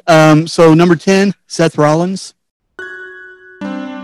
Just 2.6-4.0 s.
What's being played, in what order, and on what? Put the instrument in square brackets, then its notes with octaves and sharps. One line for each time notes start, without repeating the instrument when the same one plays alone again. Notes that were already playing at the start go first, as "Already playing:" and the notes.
[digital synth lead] F#4 [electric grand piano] F#6 G#6
[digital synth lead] G3 [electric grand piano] C4 D4